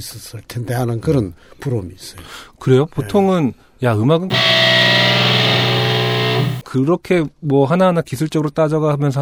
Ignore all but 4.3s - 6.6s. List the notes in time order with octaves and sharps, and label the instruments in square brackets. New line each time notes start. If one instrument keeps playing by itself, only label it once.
[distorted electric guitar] B1 E5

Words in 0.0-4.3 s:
있었을 텐데 하는 그런 부러움이 있어요. 그래요? 보통은, 야, 음악은